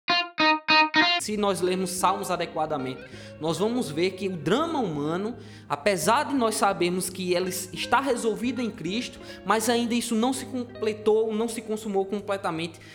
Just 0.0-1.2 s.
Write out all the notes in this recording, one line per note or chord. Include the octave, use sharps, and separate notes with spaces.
F4
D#4
D#4
D#4
F4